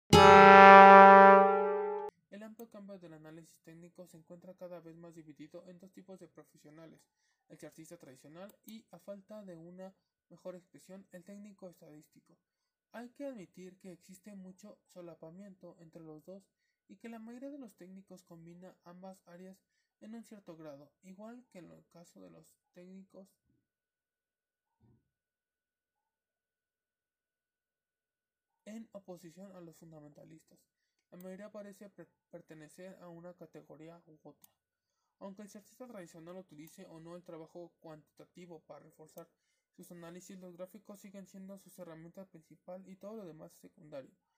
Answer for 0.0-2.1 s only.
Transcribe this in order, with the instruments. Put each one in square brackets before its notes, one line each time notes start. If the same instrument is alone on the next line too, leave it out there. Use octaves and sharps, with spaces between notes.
[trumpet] G3 [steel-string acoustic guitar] G#4 A4